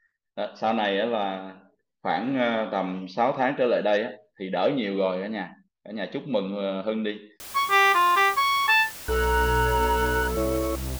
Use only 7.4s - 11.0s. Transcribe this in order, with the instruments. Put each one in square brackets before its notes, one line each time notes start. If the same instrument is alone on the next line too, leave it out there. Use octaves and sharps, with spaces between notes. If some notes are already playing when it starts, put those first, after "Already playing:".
[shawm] C#6
G4
F4
G4
C#6
A5
[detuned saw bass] B1 [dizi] A4 [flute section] C#5 A#5 [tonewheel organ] F#6
[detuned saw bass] C2 [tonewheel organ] E4 C#5